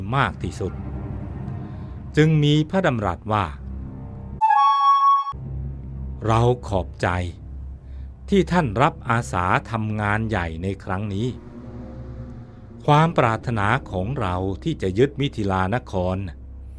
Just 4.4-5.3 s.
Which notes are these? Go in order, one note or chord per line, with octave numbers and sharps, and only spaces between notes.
A5
G#5
C#6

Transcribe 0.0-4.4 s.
มากที่สุดจึงมีพระดำรัสว่า